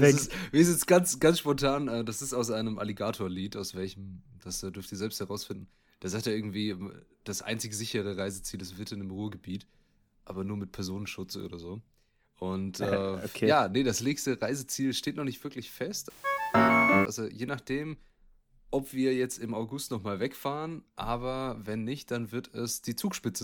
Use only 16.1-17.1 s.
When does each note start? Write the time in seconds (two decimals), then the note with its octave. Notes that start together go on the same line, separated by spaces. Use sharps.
16.24 C#5
16.38 A5
16.54 A1 A#3 F#4 E6
16.69 C#6
16.89 G2 D4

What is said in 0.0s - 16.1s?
Ist, wir sind jetzt ganz, ganz spontan, äh, das ist aus einem Alligator-Lied, aus welchem, das äh, dürft ihr selbst herausfinden. Da sagt er irgendwie, das einzig sichere Reiseziel ist Witten im Ruhrgebiet, aber nur mit Personenschutz oder so. Und äh, okay. ja, nee, das nächste Reiseziel steht noch nicht wirklich fest.